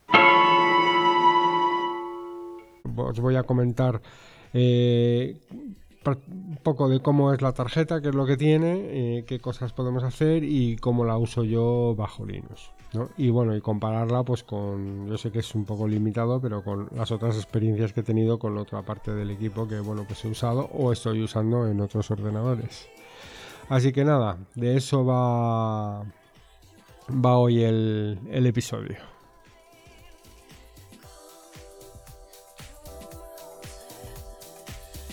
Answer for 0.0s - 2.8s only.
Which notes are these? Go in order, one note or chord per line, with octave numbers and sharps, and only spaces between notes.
F4 A4 C#5 B5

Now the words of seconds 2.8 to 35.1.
os voy a comentar eh, un poco de cómo es la tarjeta, qué es lo que tiene, eh, qué cosas podemos hacer y cómo la uso yo bajo Linux. Y bueno, y compararla pues con, yo sé que es un poco limitado, pero con las otras experiencias que he tenido con otra parte del equipo que bueno, pues he usado o estoy usando en otros ordenadores. Así que nada, de eso va, va hoy el, el episodio.